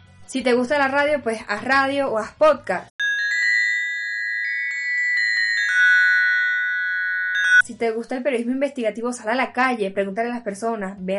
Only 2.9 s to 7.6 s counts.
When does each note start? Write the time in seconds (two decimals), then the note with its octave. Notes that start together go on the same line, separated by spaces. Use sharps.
3.00 G#6
3.19 A#6
3.31 B6
3.43 A#6
4.45 C#7
4.71 B6
4.98 B6
5.17 A#6
5.37 A#6
5.57 G#6
5.69 F#6
5.80 G#6
7.35 G#6
7.44 F#6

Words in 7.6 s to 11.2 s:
Si te gusta el periodismo investigativo, sal a la calle, pregúntale a las personas, ve